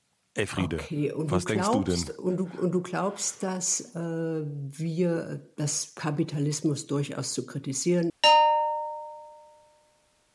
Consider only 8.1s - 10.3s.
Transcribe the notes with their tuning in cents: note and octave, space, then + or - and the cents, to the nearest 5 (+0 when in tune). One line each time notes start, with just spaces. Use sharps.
D5 +45 A#5 -20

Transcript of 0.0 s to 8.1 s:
Elfriede, okay, was denkst glaubst, du denn? Und du, und du glaubst, dass äh, wir, dass Kapitalismus durchaus zu kritisieren